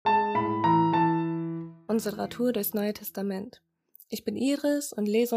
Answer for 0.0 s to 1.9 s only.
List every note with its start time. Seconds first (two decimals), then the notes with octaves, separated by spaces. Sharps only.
0.05 G#3 A5
0.34 A2 B5
0.64 E3 A#5
0.93 E3 A5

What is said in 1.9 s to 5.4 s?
unserer Tour durchs Neue Testament. Ich bin Iris und lese